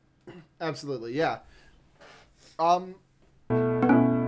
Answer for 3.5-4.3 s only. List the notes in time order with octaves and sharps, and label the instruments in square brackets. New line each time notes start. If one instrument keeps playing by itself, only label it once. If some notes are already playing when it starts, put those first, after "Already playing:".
Already playing: [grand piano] B2 A3 E4
[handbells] B3
[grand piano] B2 A3 E4 [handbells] C#4